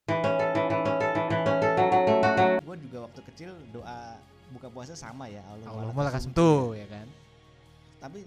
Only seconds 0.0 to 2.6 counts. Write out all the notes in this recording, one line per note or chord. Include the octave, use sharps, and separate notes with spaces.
E3
C#4
A4
E3
E3
C#4
A4
E3
E3
C#4
A4
F#3
F#3
A3
F#4
F#3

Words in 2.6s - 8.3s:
gue juga waktu kecil doa buka puasa sama ya Allahumma ya kan Tapi